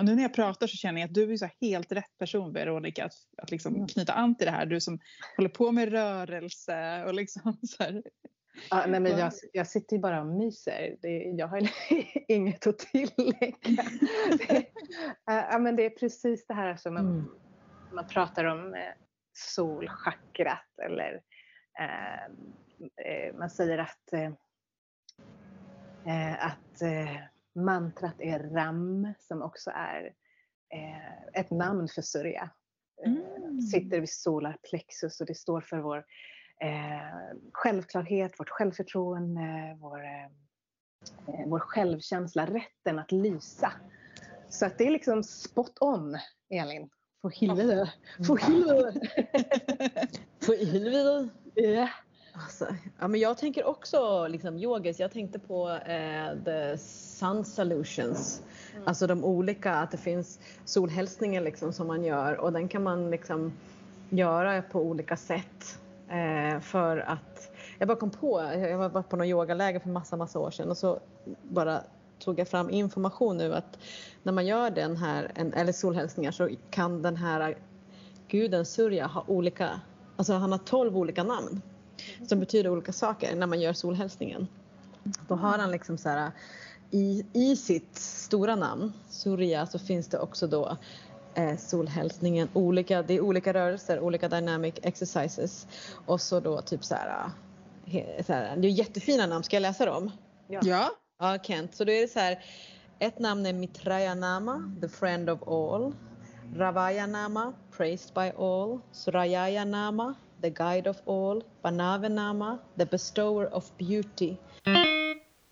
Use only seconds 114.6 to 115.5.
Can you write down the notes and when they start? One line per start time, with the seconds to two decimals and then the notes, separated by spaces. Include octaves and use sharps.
114.67 G3
114.75 F4
114.83 D#4